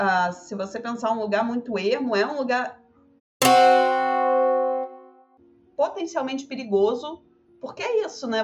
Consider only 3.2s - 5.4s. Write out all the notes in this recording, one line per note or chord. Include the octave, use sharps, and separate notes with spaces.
C4 F#4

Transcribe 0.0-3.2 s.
Ah, se você pensar um lugar muito ermo, é um lugar